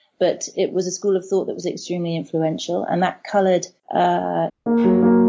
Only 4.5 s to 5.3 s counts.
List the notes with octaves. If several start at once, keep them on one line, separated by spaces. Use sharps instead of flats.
A#3
F#3
A#3